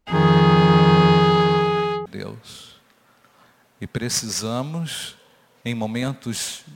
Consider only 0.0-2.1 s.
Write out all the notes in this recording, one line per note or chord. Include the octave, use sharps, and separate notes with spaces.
F2 D#3 G#4